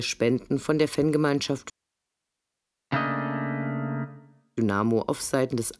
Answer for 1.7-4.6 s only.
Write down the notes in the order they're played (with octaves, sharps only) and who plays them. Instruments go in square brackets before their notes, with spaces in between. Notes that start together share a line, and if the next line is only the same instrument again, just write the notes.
[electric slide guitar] C#3 F3 A3 A#3 D4 D#5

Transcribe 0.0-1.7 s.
Spenden von der Fangemeinschaft